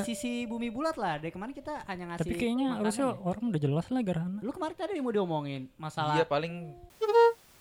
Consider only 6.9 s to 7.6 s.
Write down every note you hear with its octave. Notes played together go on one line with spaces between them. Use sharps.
A4
G#4
A#4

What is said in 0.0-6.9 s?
sisi bumi bulat lah. Dari kemarin kita hanya ngasih tapi kayaknya harusnya ya. orang udah jelas lah gerhana Lu kemarin tadi mau diomongin masalah Iya paling